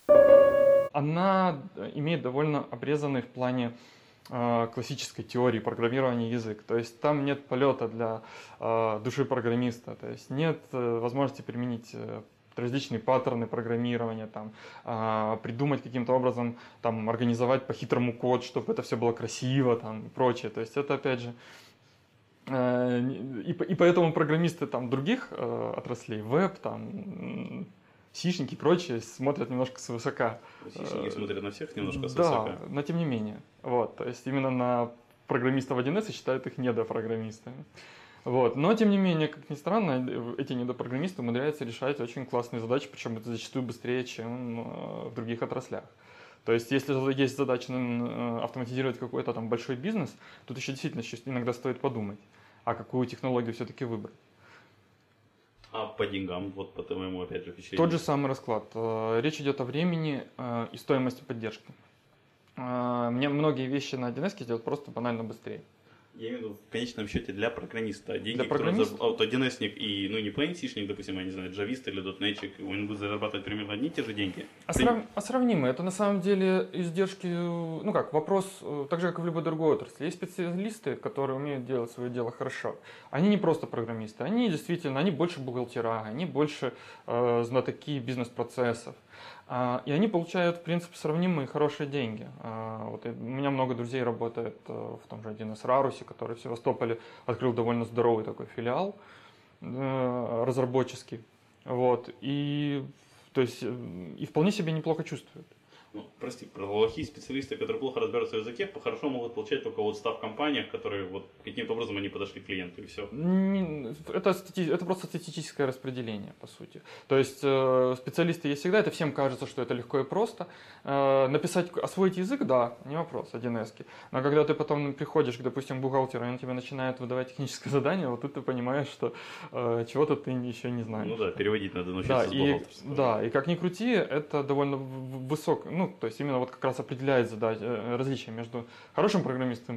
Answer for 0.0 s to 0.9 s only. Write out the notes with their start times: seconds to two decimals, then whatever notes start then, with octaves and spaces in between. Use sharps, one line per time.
0.09 D5
0.15 C#5
0.29 C#5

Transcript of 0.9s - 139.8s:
э, она имеет довольно обрезанный в плане э, классической теории программирования язык. То есть там нет полета для души программиста, то есть нет э, возможности применить э, различные паттерны программирования, там, а, придумать каким-то образом, там, организовать по-хитрому код, чтобы это все было красиво там, и прочее. То есть это, опять же, Э, И, по- и поэтому программисты там других э, отраслей, веб, там, сишники и прочие, смотрят немножко свысока. Сисники смотрят на всех немножко да, свысока. но тем не менее. Вот, то есть именно на программистов 1С и считают их недопрограммистами. Вот. Но, тем не менее, как ни странно, эти недопрограммисты умудряются решать очень классные задачи, причем это зачастую быстрее, чем э, в других отраслях. То есть, если есть задача э, автоматизировать какой-то там большой бизнес, тут еще действительно иногда стоит подумать, а какую технологию все-таки выбрать. А по деньгам, вот по твоему, опять же, впечатлению? Тот же самый расклад. Э, Речь идет о времени и стоимости поддержки. Мне многие вещи на 1С сделать просто банально быстрее. Я имею в виду в конечном счете для программиста. Деньги, Для которые программиста? за- а вот 1С-ник и, ну, не plain допустим, я не знаю, джавист или дотнетчик, он будет зарабатывать примерно одни и те же деньги. А, Ты- срав- а сравнимые. Это на самом деле издержки, ну как, вопрос, э, так же, как и в любой другой отрасли. Есть специалисты, которые умеют делать свое дело хорошо. Они не просто программисты, они действительно, они больше бухгалтера, они больше э, знатоки бизнес-процессов. А, и они получают, в принципе, сравнимые хорошие деньги. А, вот у меня много друзей работает э, в том же 1С Рарусе, который в Севастополе открыл довольно здоровый такой филиал э, разработческий. Вот. И, то есть, э, и вполне себе неплохо чувствуют. Ну, прости, плохие специалисты, которые плохо разбираются в языке, по-хорошо могут получать только вот став в компаниях, которые вот каким-то образом они подошли к клиенту и все. Это, это просто статистическое распределение, по сути. То есть э, специалисты есть всегда, это всем кажется, что это легко и просто. Э, написать, освоить язык, да, не вопрос, 1С. Но когда ты потом приходишь, к, допустим, бухгалтеру, и он тебе начинает выдавать техническое задание, вот тут ты понимаешь, что э, чего-то ты еще не знаешь. Ну да, переводить надо Да, научиться с и, да, и как ни крути, это довольно высок, ну, то есть именно вот как раз определяет задач, э, различие между хорошим программистом